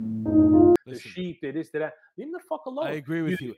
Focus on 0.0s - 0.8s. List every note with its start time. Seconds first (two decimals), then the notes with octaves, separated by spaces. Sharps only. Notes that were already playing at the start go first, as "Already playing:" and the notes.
Already playing: A2
0.26 D#4
0.39 D#4
0.53 F4